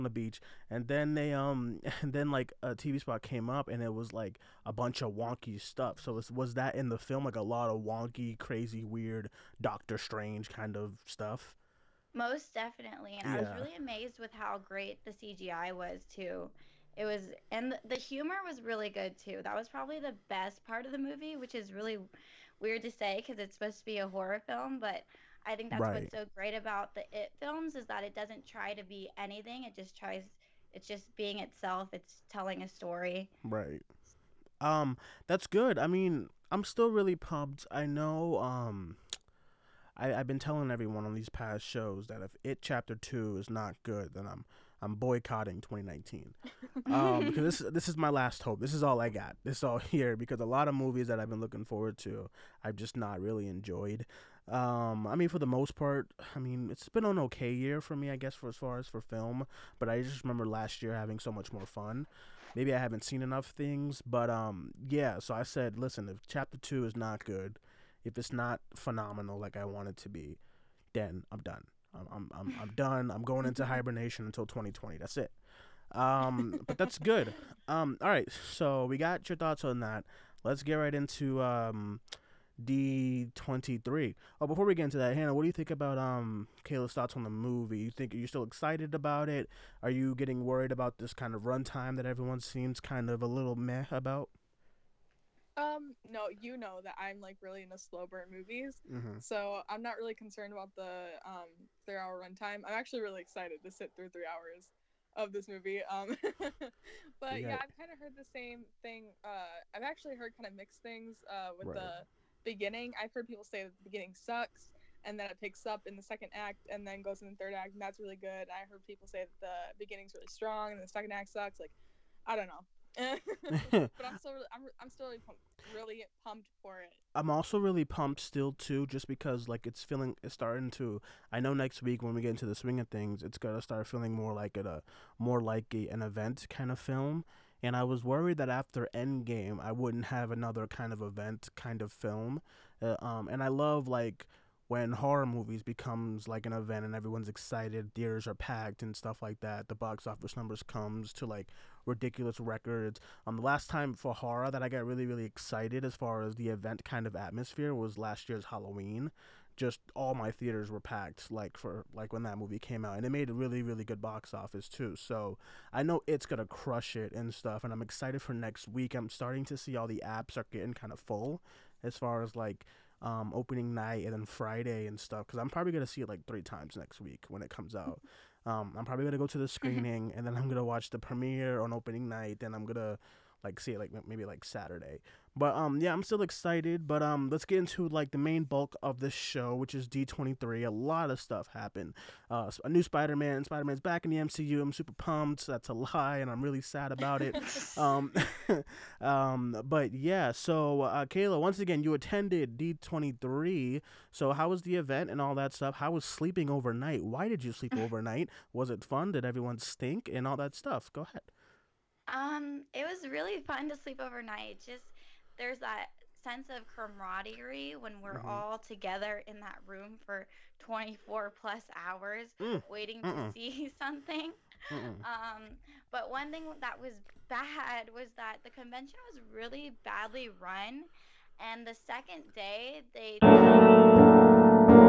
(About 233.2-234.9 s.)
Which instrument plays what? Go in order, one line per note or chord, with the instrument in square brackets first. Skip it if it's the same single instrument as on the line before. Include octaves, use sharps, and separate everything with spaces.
[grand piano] A2 F#3 A#3 D4 [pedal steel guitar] A3
[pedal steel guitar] A3
[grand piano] A2 F#3 A#3 D4
A2 F#3 A#3 D4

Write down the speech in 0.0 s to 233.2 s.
the Beach, and then they um, and then like a TV spot came up and it was like a bunch of wonky stuff. So was was that in the film like a lot of wonky, crazy, weird Doctor Strange kind of stuff? Most definitely. And I was really amazed with how great the CGI was too. It was, and the, humor was really good too. That was probably the best part of the movie, which is really weird to say because it's supposed to be a horror film, but I think that's Right. what's so great about the It films is that it doesn't try to be anything. It just tries, it's just being itself. It's telling a story. Right. Um, that's good. I mean, I'm still really pumped. I know, um, I, I've been telling everyone on these past shows that if it chapter two is not good, then I'm I'm boycotting 2019. Um, because this this is my last hope. This is all I got. This is all here because a lot of movies that I've been looking forward to, I've just not really enjoyed. Um, I mean, for the most part, I mean, it's been an okay year for me, I guess, for as far as for film. But I just remember last year having so much more fun. Maybe I haven't seen enough things, but um, yeah. So I said, listen, if chapter two is not good, if it's not phenomenal like I want it to be, then I'm done. I'm I'm I'm, I'm done. I'm going into hibernation until 2020. That's it. Um, but that's good. Um, all right. So we got your thoughts on that. Let's get right into um D23. Oh, before we get into that, Hannah, what do you think about um Kaila's thoughts on the movie? You think are you still excited about it? Are you getting worried about this kind of runtime that everyone seems kind of a little meh about? Um, no, you know that I'm like really into slow burn movies, hmm so I'm not really concerned about the um three hour runtime. I'm actually really excited to sit through three hours of this movie. Um, but Yeah. yeah, I've kind of heard the same thing. Uh, I've actually heard kind of mixed things. Uh, with Right. the beginning, I've heard people say that the beginning sucks, and then it picks up in the second act, and then goes in the third act, and that's really good. I heard people say that the beginning's really strong, and the second act sucks. Like, I don't know. But I'm still really, I'm, I'm still really pumped, really pumped for it. I'm also really pumped still too, just because like it's feeling it's starting to. I know next week when we get into the swing of things, it's gonna start feeling more like a, a more like a, an event kind of film. And I was worried that after Endgame, I wouldn't have another kind of event kind of film. Uh, um, and I love like when horror movies becomes like an event and everyone's excited, theaters are packed and stuff like that. The box office numbers comes to like ridiculous records. Um, the last time for horror that I got really really excited as far as the event kind of atmosphere was last year's Halloween. Just all my theaters were packed like for like when that movie came out, and it made a really really good box office too. So I know it's gonna crush it and stuff, and I'm excited for next week. I'm starting to see all the apps are getting kind of full as far as like um, opening night and then Friday and stuff because I'm probably gonna see it like three times next week when it comes out. Um, I'm probably gonna go to the screening and then I'm gonna watch the premiere on opening night and I'm gonna like see it like maybe like Saturday. But um yeah, I'm still excited. But um let's get into like the main bulk of this show, which is D23. A lot of stuff happened. Uh, a new Spider-Man. Spider-Man's back in the MCU. I'm super pumped. That's a lie, and I'm really sad about it. um, um, but yeah. So uh, Kaila, once again, you attended D23. So how was the event and all that stuff? How was sleeping overnight? Why did you sleep overnight? Was it fun? Did everyone stink and all that stuff? Go ahead. Um, it was really fun to sleep overnight. Just there's that sense of camaraderie when we're Mhm. all together in that room for 24 plus hours Mm, waiting to mm-mm. see something. Um, but one thing that was bad was that the convention was really badly run. And the second day, they